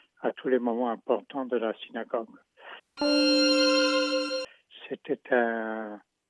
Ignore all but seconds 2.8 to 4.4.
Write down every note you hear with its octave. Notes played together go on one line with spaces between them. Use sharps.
D4 C5 F6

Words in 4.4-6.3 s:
C'était un,